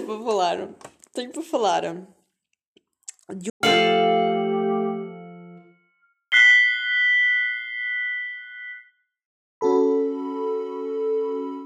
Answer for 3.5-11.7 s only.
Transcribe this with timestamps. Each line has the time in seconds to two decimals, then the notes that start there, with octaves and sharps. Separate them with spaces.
3.63 F3 A3 G4 A4 F5 F6 C#7 F#7
6.32 F#6 B6 C7 G7
9.61 C#4 F#4 A4 B5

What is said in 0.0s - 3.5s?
para falar? Tenho para falar de